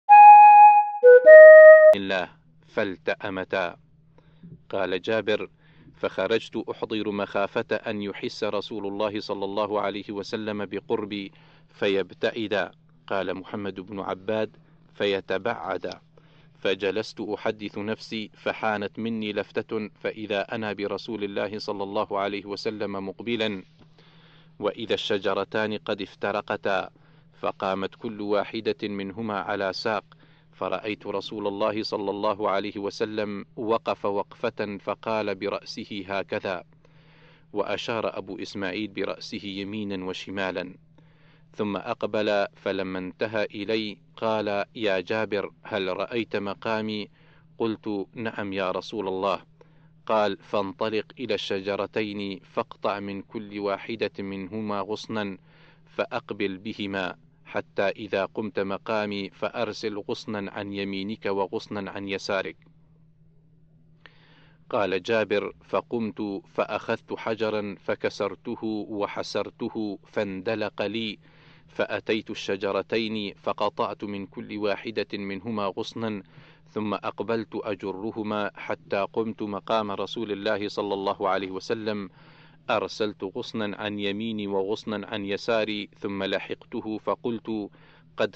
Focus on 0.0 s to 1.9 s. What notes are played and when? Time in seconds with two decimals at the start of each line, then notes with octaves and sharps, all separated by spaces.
0.09 G#5
1.03 B4
1.26 D#5